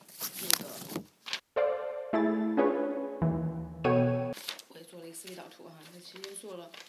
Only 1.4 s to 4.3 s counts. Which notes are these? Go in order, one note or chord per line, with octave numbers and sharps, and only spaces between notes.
A4 C5 D5 F5
A3 E4 G#4 A6
C#4 D4 F4 G#4 B4 C#5
D#2 E3
B2 B3 A4 C#5 G5 D#7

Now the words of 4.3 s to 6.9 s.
我也做了一个思维导图哈，它其实做了，